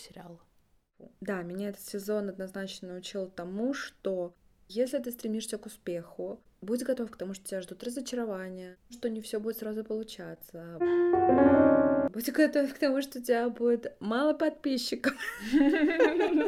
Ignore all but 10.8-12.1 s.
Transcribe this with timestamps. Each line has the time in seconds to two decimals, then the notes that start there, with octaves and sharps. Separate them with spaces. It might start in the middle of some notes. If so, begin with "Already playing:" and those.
Already playing: F4
11.13 F#4
11.29 C4
11.38 C#4
11.46 D4
11.54 D#4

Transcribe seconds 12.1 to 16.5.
Будь готов к тому, что у тебя будет мало подписчиков.